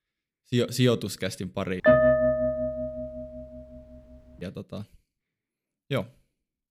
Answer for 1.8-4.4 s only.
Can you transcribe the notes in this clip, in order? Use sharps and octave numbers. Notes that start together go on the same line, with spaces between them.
C2 B3 D#5 A6